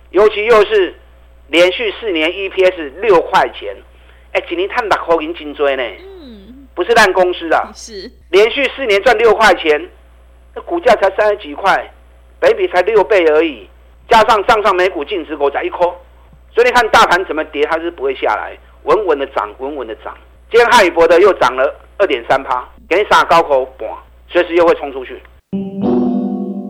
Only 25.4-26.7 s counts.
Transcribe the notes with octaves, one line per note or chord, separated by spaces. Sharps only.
G3
G3 G#3 B3 D4 F4 F#4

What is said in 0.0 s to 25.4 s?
尤其又是 连续四年 EPS 六块钱，哎，今年探六块钱真多呢，嗯，不是烂公司啊，是连续四年赚六块钱。那股价才三十几块，本益比才六倍而已，加上账上每股净值股才一颗，所以你看大盘怎么跌，它是不会下来，稳稳的涨，稳稳的涨。今天汉语博德又涨了二点三趴，给你撒高口，哇，随时又会冲出去。